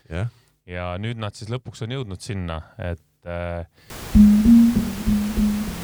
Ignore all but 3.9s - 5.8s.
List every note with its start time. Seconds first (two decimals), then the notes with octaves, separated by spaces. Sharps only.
4.15 G#3
4.45 A#3
4.76 G3
5.06 G#3
5.37 G#3
5.67 F3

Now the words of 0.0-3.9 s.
Yeah.. ja nüüd nad siis lõpuks on jõudnud sinna, et,